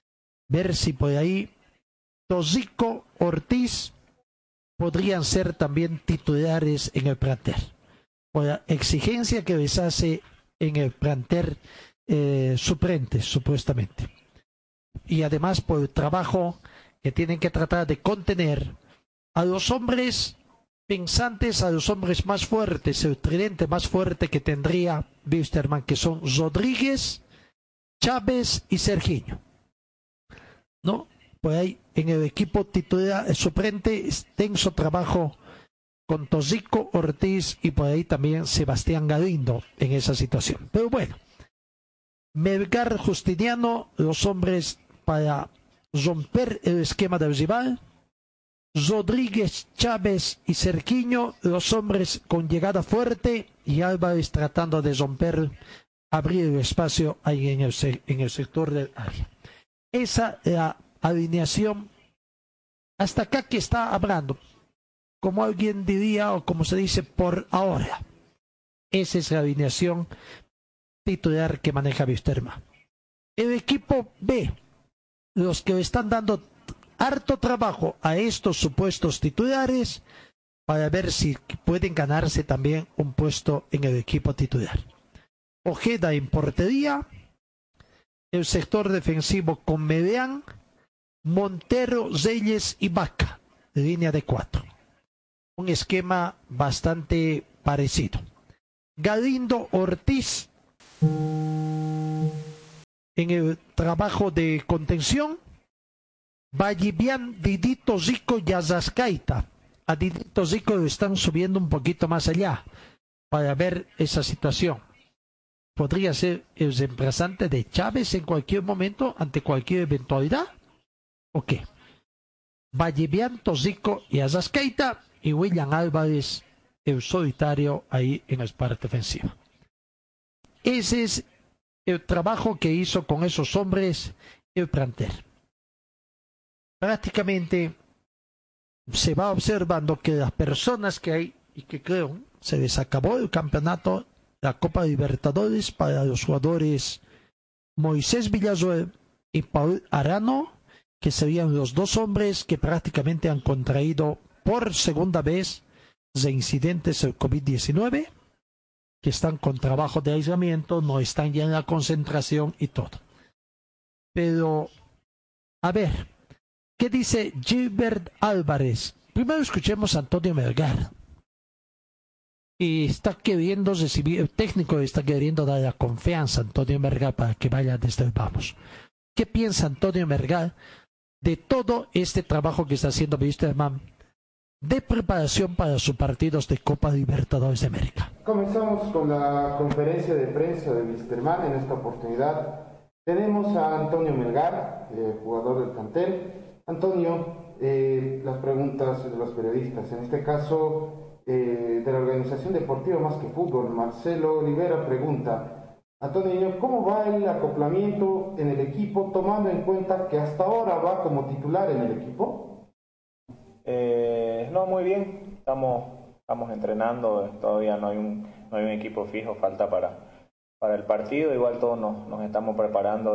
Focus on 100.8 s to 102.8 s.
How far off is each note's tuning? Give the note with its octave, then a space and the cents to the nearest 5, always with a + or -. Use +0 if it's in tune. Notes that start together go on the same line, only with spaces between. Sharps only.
D#3 +0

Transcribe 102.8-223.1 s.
en el trabajo de contención Vallivian, Didito Zico y Azascaita. A Didito Zico están subiendo un poquito más allá para ver esa situación. ¿Podría ser el reemplazante de Chávez en cualquier momento ante cualquier eventualidad? ¿O qué? Vallevian, Tosico y Azasqueita y William Álvarez, el solitario ahí en la parte defensiva. Ese es el trabajo que hizo con esos hombres el planter. Prácticamente se va observando que las personas que hay y que creo se les acabó el campeonato, la Copa Libertadores para los jugadores Moisés Villazuel y Paul Arano, que serían los dos hombres que prácticamente han contraído por segunda vez de incidentes el COVID-19 que están con trabajo de aislamiento, no están ya en la concentración y todo. Pero, a ver, ¿qué dice Gilbert Álvarez? Primero escuchemos a Antonio Melgar. Y está queriendo recibir, el técnico está queriendo dar la confianza a Antonio Melgar para que vaya desde el vamos. ¿Qué piensa Antonio Melgar de todo este trabajo que está haciendo Wisterman de preparación para sus partidos de Copa Libertadores de América. Comenzamos con la conferencia de prensa de Wisterman en esta oportunidad. Tenemos a Antonio Melgar, eh, jugador del plantel. Antonio, eh, las preguntas de los periodistas, en este caso eh, de la Organización Deportiva Más que Fútbol, Marcelo Olivera pregunta, Antonio, ¿cómo va el acoplamiento en el equipo tomando en cuenta que hasta ahora va como titular en el equipo? Eh, no, muy bien. Estamos, estamos entrenando. Todavía no hay un, no hay un equipo fijo. Falta para, para el partido. Igual todos nos, nos estamos preparando